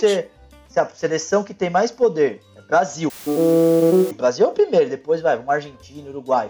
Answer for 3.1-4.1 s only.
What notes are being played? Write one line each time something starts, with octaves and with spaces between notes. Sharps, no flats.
D3
E3
E3
F#3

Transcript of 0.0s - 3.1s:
ser- se a seleção que tem mais poder é Brasil.